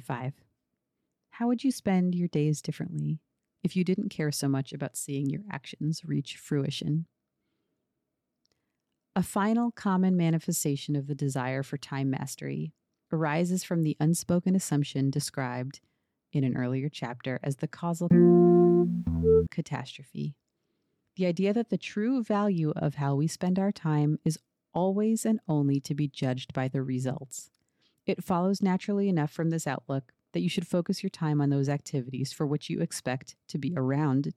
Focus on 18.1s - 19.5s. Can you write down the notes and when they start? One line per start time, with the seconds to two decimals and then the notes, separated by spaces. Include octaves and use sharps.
18.11 F3 A#3 F4
19.07 E2
19.24 A4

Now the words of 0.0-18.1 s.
five How would you spend your days differently if you didn't care so much about seeing your actions reach fruition? A final common manifestation of the desire for time mastery arises from the unspoken assumption described in an earlier chapter as the causal